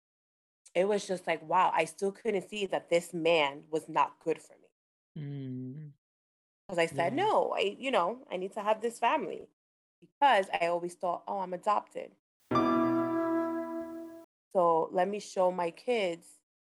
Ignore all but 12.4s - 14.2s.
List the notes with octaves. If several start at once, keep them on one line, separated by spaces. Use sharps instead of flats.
B2 E4 D6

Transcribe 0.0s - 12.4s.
it was just like, wow, I still couldn't see that this man was not good for me. Because mm. I said, yeah. no, I, you know, I need to have this family. Because I always thought, oh, I'm adopted.